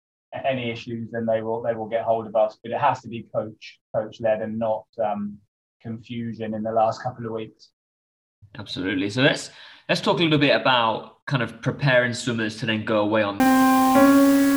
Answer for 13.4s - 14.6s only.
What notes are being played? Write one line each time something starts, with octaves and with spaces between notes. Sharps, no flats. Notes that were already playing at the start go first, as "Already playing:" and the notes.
Already playing: C4
C#4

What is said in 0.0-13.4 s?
any issues, then they will they will get hold of us. But it has to be coach coach led and not um, confusion in the last couple of weeks. Absolutely. So let's let's talk a little bit about kind of preparing swimmers to then go away on